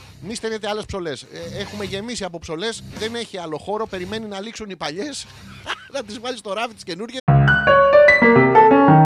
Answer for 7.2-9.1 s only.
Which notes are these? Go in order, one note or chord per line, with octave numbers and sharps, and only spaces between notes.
C#2
F#6
C#5
D5
B6
A#3
C3
A4
C#4
D#3